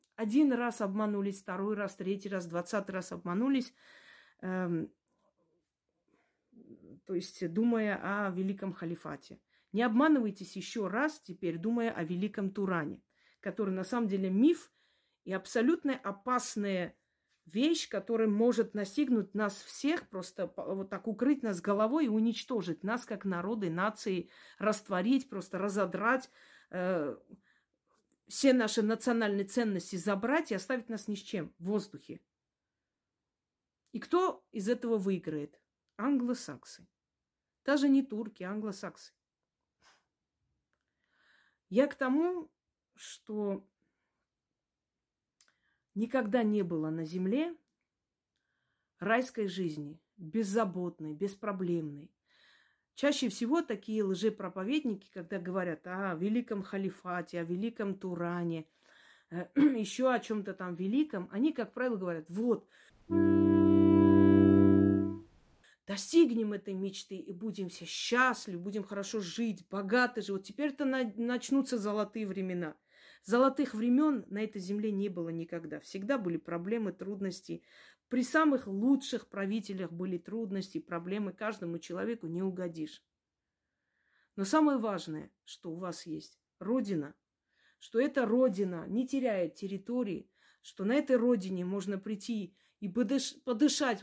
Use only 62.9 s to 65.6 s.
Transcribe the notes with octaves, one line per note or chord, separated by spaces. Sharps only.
G2 E4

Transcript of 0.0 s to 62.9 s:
один раз обманулись, второй раз, третий раз, двадцатый раз обманулись, э, то есть думая о великом халифате. Не обманывайтесь еще раз теперь, думая о великом Туране, который на самом деле миф и абсолютно опасная вещь, которая может настигнуть нас всех, просто вот так укрыть нас головой и уничтожить нас как народы, нации, растворить, просто разодрать, э, все наши национальные ценности забрать и оставить нас ни с чем в воздухе. И кто из этого выиграет? Англосаксы. Даже не турки, а англосаксы. Я к тому, что никогда не было на земле райской жизни, беззаботной, беспроблемной. Чаще всего такие лжепроповедники, когда говорят о великом халифате, о великом Туране, э, еще о чем-то там великом, они, как правило, говорят, вот,